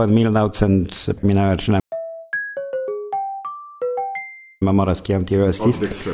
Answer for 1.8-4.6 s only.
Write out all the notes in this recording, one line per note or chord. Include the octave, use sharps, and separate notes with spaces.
E5
G#6
C#5
C5
G#4
G5
D6
B4
G5
C7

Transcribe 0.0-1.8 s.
en 1900 mi ne